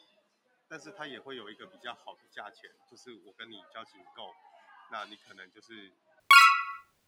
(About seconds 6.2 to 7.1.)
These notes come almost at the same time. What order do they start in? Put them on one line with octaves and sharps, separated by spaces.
C#6 F6 D#7 B6 E6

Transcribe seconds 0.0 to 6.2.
但是他也会有一个比较好的价钱，就是我跟你交情够，那你可能就是